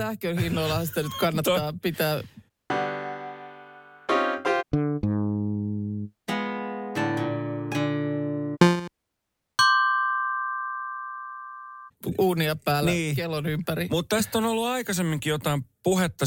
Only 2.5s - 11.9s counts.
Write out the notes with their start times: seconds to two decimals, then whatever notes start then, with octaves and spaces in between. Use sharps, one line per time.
2.70 D3 G3 B3 F#4
4.09 C4 C#4 D#4 F4 G4 C#5
4.45 F4 G4 C5 F5
4.73 D3
5.03 G#2
6.28 G#3 B3 F4
6.95 A2 D3 A5
7.17 A#2
7.72 D3 G#5
8.61 F3
9.59 C6 D6 G6